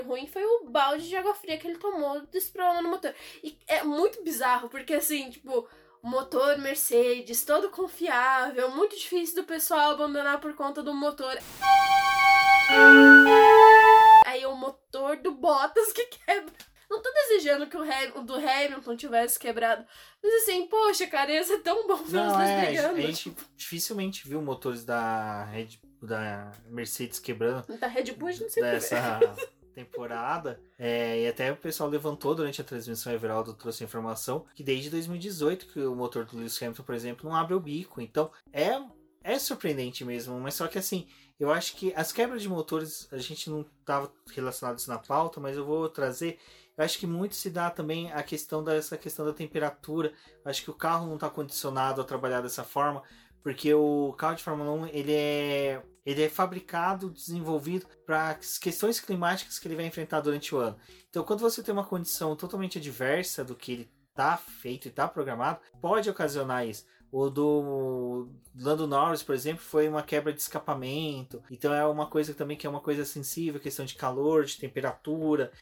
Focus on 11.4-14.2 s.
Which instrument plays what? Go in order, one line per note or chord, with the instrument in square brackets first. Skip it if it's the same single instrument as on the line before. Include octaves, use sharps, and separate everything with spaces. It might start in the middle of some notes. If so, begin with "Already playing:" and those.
[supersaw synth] G5 C#6
[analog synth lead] C#7
[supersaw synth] C#4 A4 [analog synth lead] F#6
[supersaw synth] A4 B5 [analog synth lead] G#5
[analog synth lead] A5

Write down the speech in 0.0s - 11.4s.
O ruim foi o balde de água fria que ele tomou desse problema no motor. E é muito bizarro, porque assim, tipo, motor Mercedes, todo confiável, muito difícil do pessoal abandonar por conta do motor.